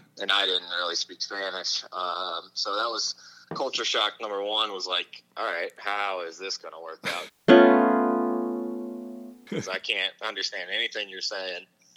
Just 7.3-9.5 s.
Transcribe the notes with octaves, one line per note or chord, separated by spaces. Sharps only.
A3 B3 C#4 F4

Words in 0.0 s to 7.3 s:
and I didn't really speak Spanish. Um, so that was culture shock number one. Was like, all right, how is this going to work out?